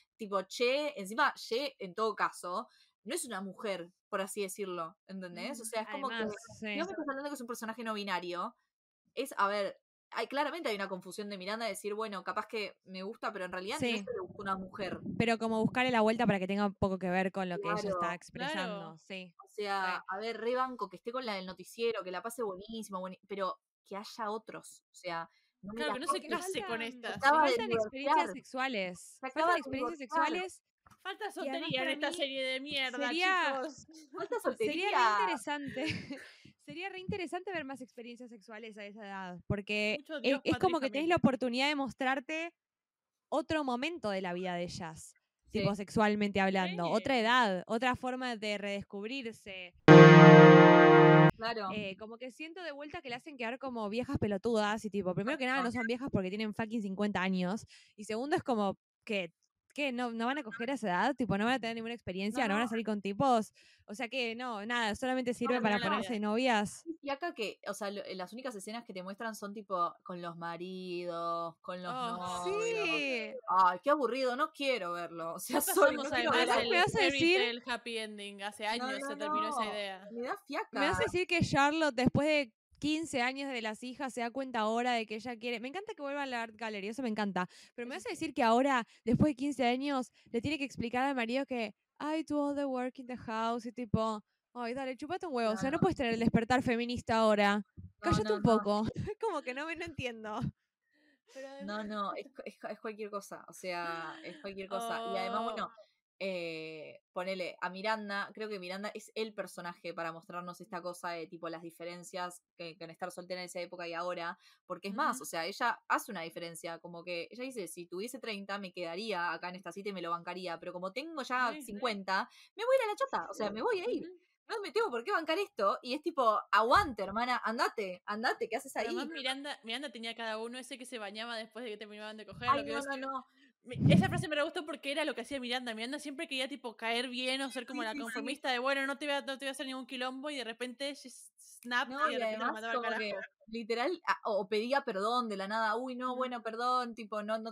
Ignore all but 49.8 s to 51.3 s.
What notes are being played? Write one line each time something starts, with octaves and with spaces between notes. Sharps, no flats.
D#3 F3